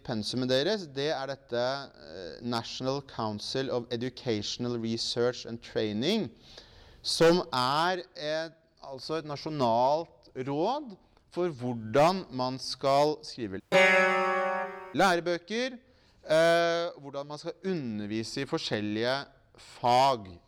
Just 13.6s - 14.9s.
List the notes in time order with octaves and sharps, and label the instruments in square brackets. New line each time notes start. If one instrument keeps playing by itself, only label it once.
[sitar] F#3 G3